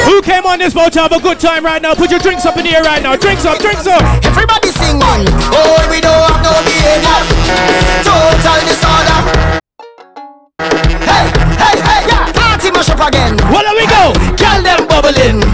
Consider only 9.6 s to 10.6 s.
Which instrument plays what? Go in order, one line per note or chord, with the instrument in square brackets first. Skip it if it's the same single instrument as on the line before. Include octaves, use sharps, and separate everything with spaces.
[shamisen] A#4 D5 A5
F#3 B3 C#4
C#4 D4 G#5